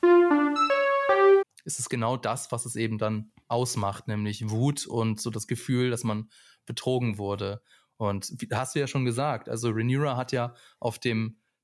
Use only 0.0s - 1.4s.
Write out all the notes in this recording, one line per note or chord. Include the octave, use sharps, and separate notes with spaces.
F4
D4
E6
C#5
G4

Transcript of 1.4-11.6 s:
ist es genau das, was es eben dann ausmacht, nämlich Wut und so das Gefühl, dass man betrogen wurde. Und hast du ja schon gesagt, also Rhaenyra hat ja auf dem